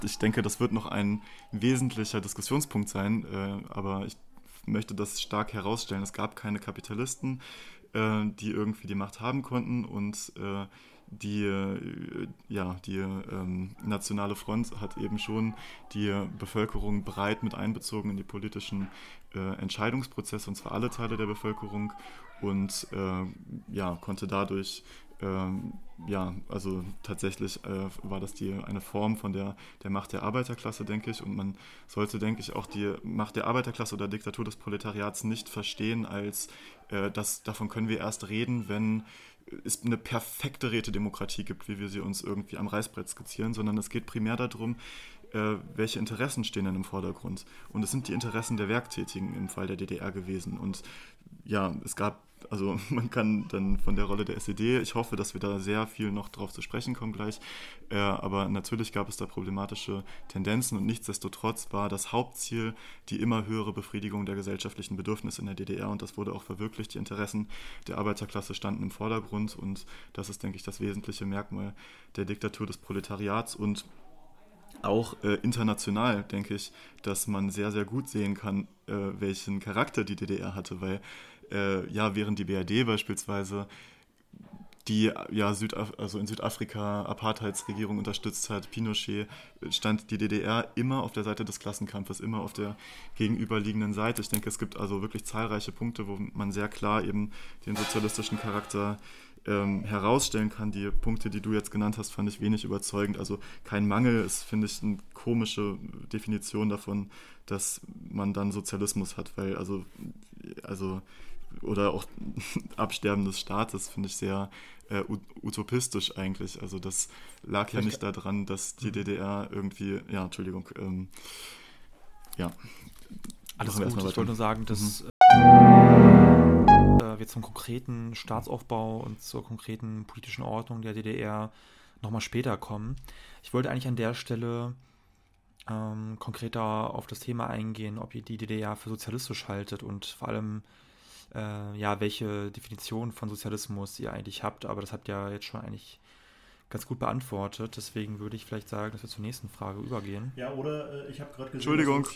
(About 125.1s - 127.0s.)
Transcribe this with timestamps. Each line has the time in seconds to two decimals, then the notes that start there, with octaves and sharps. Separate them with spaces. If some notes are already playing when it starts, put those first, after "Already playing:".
125.21 F#5
125.30 E2 B2 G3 A#3 G5
126.68 G1 G#5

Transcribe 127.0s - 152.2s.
äh, wir zum konkreten Staatsaufbau und zur konkreten politischen Ordnung der DDR nochmal später kommen. Ich wollte eigentlich an der Stelle ähm, konkreter auf das Thema eingehen, ob ihr die DDR für sozialistisch haltet und vor allem äh, ja, welche Definition von Sozialismus ihr eigentlich habt. Aber das habt ihr ja jetzt schon eigentlich ganz gut beantwortet. Deswegen würde ich vielleicht sagen, dass wir zur nächsten Frage übergehen. Ja, oder äh, ich habe gerade gesehen, Entschuldigung.